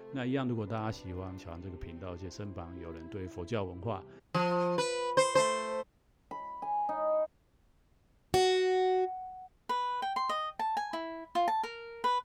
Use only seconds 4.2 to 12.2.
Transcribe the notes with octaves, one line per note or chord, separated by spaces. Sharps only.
F3
B4
C5
A3 C5
B5
G#5
D#4
F#4
B4
G5
C6
D#5
A5
G#5
E4
F4
A5
A#4
B4